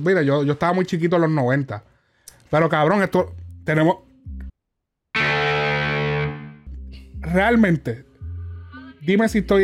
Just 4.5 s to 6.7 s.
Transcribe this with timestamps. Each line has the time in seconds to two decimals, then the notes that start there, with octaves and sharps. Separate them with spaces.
5.16 D2 A3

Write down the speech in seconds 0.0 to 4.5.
mira, yo, yo estaba muy chiquito en los 90. Pero cabrón, esto. Tenemos.